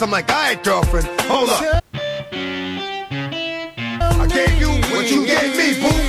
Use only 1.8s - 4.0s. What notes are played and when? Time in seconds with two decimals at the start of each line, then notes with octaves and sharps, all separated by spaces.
1.94 C#2 D5
2.33 F#3 C#4
2.77 G4
3.11 C#3
3.32 E4
3.78 A#2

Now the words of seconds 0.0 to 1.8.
I'm like, alright, girlfriend, hold up.